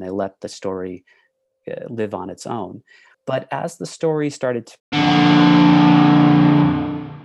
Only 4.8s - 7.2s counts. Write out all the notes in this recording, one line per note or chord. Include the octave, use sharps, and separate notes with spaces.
F2 D3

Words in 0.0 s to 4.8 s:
they let the story uh, live on its own. But as the story started to